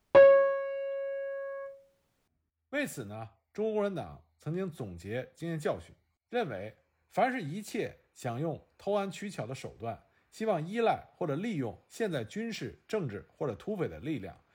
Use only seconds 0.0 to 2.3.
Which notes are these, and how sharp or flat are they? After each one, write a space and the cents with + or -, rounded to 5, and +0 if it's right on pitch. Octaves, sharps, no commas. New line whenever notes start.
C#5 -15